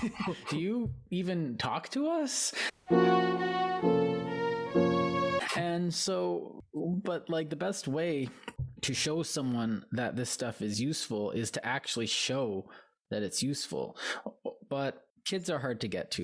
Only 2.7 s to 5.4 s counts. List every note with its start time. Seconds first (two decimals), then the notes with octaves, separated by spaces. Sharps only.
2.90 F3 A#3 C#4 F4 F#4 A#4
3.37 F#4
3.82 F3 A#3 C#4 F4 A4 A#4
4.29 A#4
4.75 F3 A#3 C#4 F4 A#4 C#5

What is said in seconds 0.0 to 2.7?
Do you even talk to us?